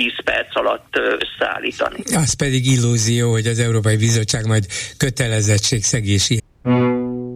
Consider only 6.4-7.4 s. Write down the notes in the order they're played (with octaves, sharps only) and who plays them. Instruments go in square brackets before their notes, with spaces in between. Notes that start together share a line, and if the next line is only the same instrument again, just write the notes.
[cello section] B2